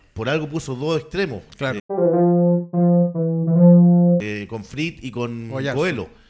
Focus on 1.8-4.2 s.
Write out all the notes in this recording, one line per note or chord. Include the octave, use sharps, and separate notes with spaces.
G3
F3
E3
F3
F3
E3
E3
F3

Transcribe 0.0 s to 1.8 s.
por algo puso dos extremos, Claro.